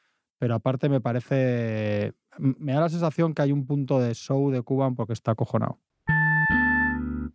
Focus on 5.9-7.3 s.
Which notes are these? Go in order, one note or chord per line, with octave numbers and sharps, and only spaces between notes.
D#3 A5
D2 G#3 B3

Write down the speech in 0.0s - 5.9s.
Pero aparte me parece... Me da la sensación que hay un punto de show de Cuban porque está acojonado.